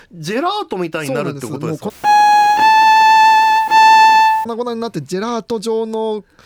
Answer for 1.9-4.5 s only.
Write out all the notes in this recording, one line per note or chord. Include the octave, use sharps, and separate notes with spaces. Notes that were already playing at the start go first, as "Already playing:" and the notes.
G#5
A5
A5